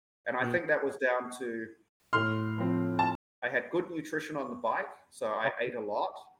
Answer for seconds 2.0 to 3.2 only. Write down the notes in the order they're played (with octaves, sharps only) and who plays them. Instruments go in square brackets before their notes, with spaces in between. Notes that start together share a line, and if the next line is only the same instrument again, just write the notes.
[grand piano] A2 C6 F6
F3 C4
A5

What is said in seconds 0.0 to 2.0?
And I Mm. think that was down to